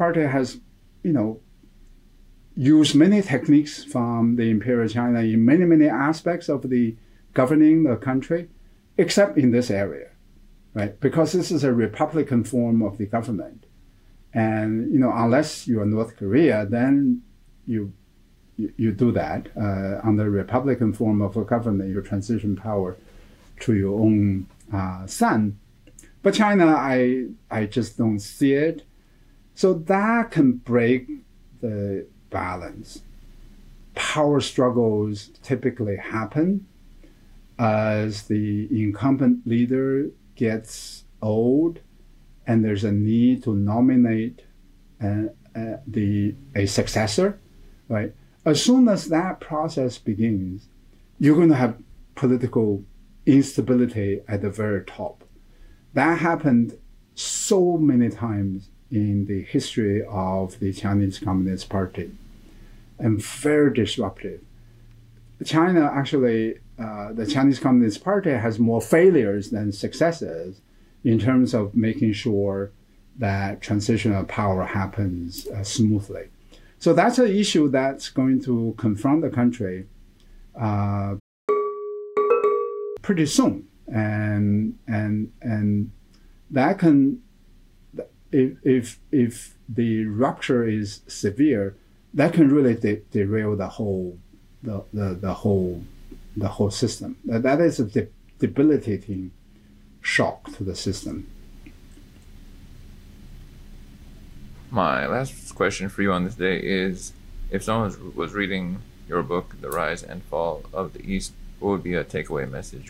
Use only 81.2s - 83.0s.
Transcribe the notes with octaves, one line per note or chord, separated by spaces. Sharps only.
G#4
G#4
A#4
G#4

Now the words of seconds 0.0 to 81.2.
Party has, you know, used many techniques from the Imperial China in many, many aspects of the governing the country, except in this area, right? Because this is a republican form of the government. And, you know, unless you are North Korea, then you you, you do that uh, under Republican form of a government, you transition power to your own uh, son. But China, I I just don't see it. So that can break the balance. Power struggles typically happen as the incumbent leader gets old and there's a need to nominate uh, uh, the a successor right? As soon as that process begins, you're going to have political instability at the very top. That happened so many times in the history of the Chinese Communist Party and very disruptive. China actually, uh, the Chinese Communist Party has more failures than successes in terms of making sure that transition of power happens uh, smoothly. So that's an issue that's going to confront the country uh,